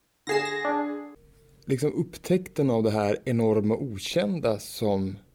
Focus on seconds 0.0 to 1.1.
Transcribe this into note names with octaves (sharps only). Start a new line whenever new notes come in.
D3 G#4 A#6 C7 E7
A#6
D4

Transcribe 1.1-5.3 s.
liksom upptäckten av det här enorma okända som